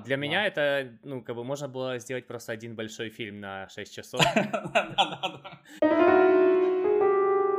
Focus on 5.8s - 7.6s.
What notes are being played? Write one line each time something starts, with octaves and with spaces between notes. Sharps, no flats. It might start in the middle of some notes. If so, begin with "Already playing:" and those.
D#4
E4
F4
F#4
G#4
G4